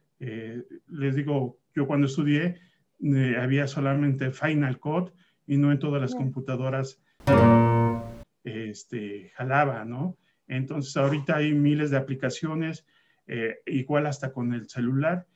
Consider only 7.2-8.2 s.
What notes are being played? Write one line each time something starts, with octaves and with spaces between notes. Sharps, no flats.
C#3
A#3
A#2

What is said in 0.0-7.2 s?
Eh, les digo, yo cuando estudié eh, había solamente Final Cut y no en todas las computadoras